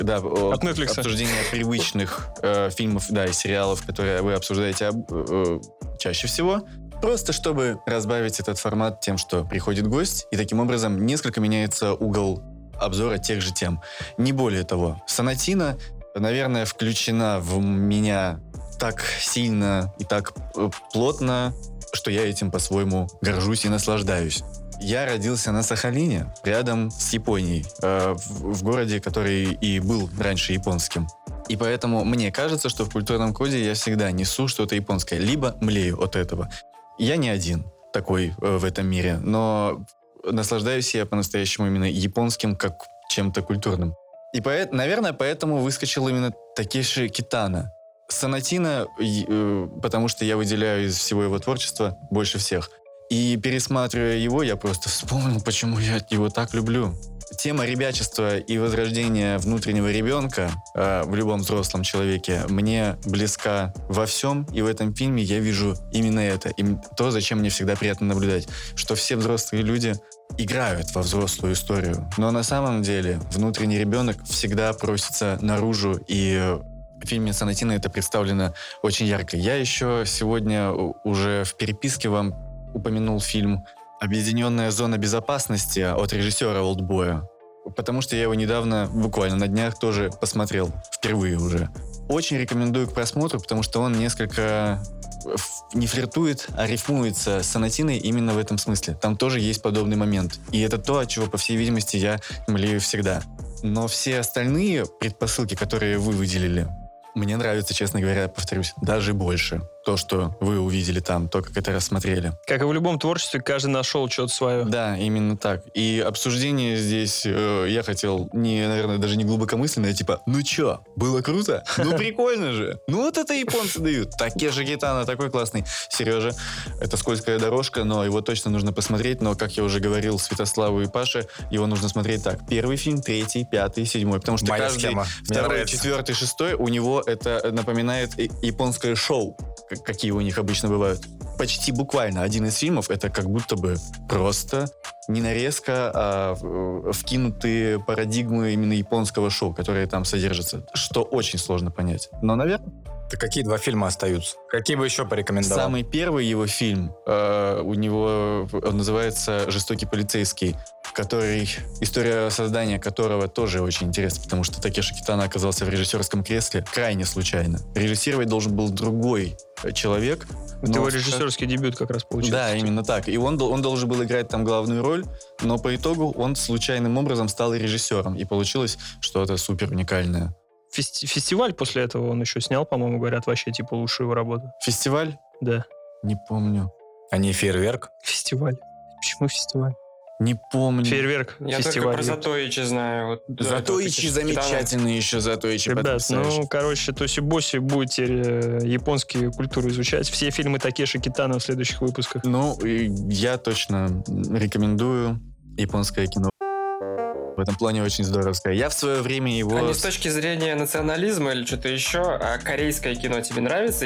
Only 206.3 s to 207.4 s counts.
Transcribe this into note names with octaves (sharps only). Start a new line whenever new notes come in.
G4
G2
A#3
C#2